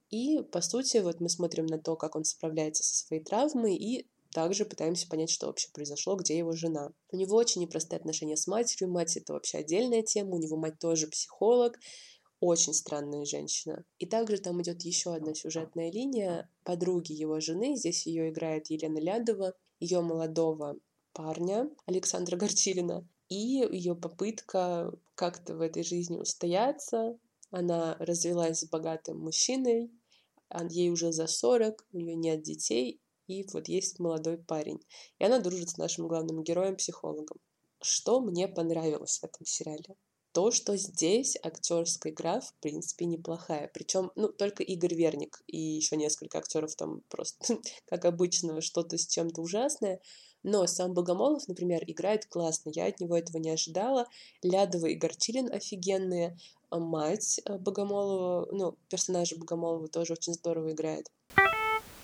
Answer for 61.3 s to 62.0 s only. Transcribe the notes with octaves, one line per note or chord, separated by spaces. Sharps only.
G4
E5
A4